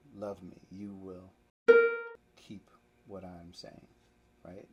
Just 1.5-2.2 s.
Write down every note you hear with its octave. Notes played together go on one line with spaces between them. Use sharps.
A#4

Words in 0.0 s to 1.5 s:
love me, you will